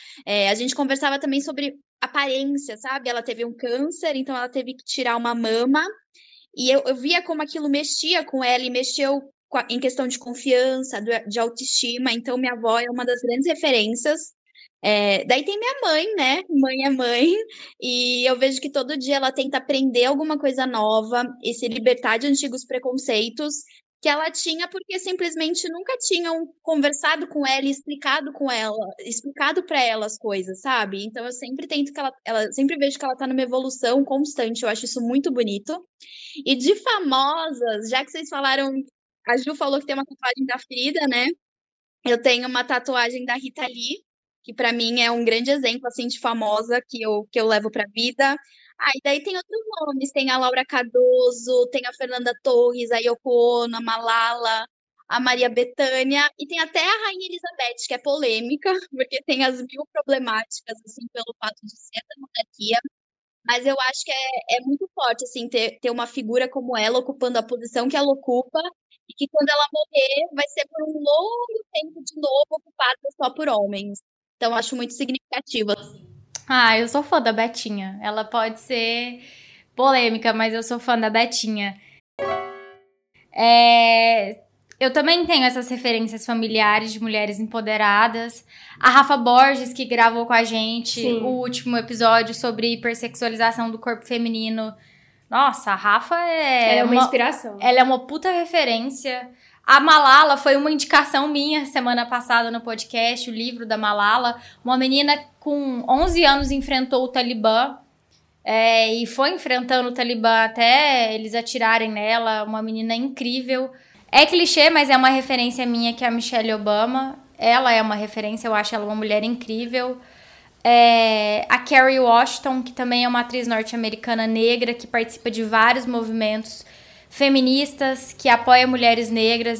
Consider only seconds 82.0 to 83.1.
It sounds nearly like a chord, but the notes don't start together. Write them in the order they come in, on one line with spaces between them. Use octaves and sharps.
C#5 G4 C#6 E5 F#5